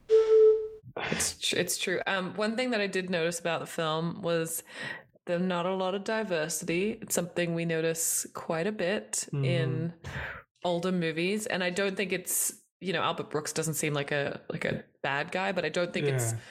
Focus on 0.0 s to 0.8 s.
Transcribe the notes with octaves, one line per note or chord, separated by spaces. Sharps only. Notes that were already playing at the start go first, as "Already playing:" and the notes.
A4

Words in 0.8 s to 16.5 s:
It's it's true. Um, one thing that I did notice about the film was there's not a lot of diversity. It's something we notice quite a bit Mhm. in older movies, and I don't think it's you know Albert Brooks doesn't seem like a like a bad guy, but I don't think it's